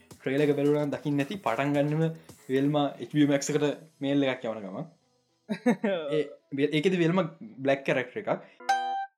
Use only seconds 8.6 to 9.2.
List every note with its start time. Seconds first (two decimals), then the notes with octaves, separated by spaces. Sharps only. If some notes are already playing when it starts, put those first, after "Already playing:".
Already playing: B3 F4
8.69 G5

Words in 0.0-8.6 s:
ට්‍රේලක බැලුරන් දකින්න නැති පටන්ගන්නම වෙල්ම HMක්කට මේල් එකක් යවනගම ඒකද වෙල්ම බ්ලක් කරක්ට එකක්.